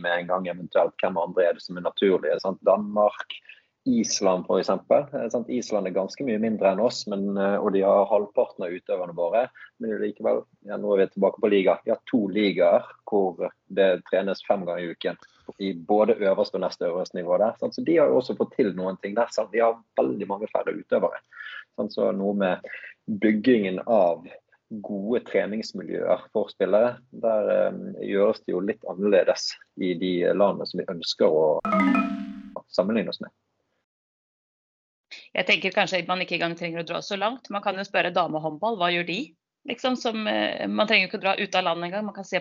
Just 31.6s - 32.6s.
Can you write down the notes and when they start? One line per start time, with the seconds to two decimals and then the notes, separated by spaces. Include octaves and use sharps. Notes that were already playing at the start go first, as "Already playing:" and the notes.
31.65 G#3
31.72 G3
31.80 C#4
31.87 B3
31.95 G#3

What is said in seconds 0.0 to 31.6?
med en gang eventuelt? Hvem andre er det som er naturlige? Sant? Danmark? Island f.eks. Eh, Island er ganske mye mindre enn oss, men, eh, og de har halvparten av utøverne våre. Men likevel, ja, nå er vi tilbake på liga. Vi har to ligaer hvor det trenes fem ganger i uken. I både øverste og neste øverste nivå der. Sant? Så de har jo også fått til noen ting der. Sant? De har veldig mange færre utøvere. Sant? Så noe med byggingen av gode treningsmiljøer for spillere. Der um, gjøres det jo litt annerledes i de landene som vi ønsker å